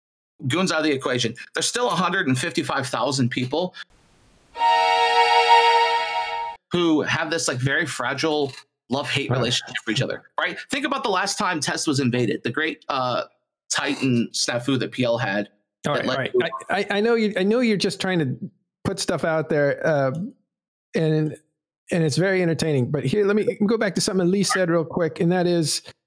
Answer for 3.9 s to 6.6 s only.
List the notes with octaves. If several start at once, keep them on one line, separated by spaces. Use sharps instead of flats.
A#4 E5 F#5 G#5 A#5